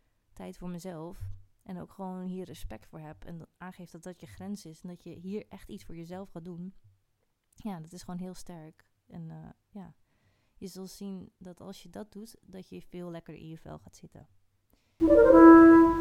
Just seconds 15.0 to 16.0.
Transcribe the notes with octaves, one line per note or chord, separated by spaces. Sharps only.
E4
D5
A#4
C5
E4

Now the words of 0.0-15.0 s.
tijd voor mezelf. En ook gewoon hier respect voor heb. En aangeeft dat dat je grens is. En dat je hier echt iets voor jezelf gaat doen. Ja, dat is gewoon heel sterk. En uh, ja, je zult zien dat als je dat doet, dat je veel lekkerder in je vel gaat zitten.